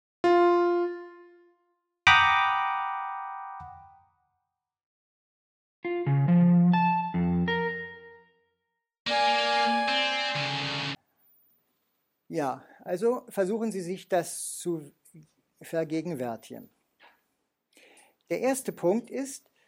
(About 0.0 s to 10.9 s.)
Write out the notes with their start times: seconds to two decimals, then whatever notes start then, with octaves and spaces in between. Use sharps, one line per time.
0.24 F4
2.07 F#5 G5 A#5 B5 D6 D#6
5.85 F4
6.06 C#3
6.28 F3
6.73 A5
7.14 F2
7.48 A#4
9.07 A#3 D5 G#5
9.88 C4
10.35 D2 C#3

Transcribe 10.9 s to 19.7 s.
Ja, also versuchen Sie sich das zu vergegenwärtigen. Der erste Punkt ist,